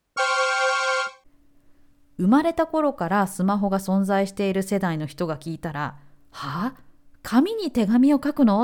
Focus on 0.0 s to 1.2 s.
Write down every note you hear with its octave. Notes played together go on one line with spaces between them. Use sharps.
C5 G5 C#6 F6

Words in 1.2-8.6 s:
生まれた頃からスマホが存在している世代の人が聞いたら、は？あ紙に手紙を書くの？